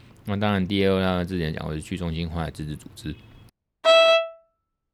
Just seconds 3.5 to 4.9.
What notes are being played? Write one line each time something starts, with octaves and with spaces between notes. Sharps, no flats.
E5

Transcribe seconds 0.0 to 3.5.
那当然，DAO 他之前讲过是去中心化的自治组织，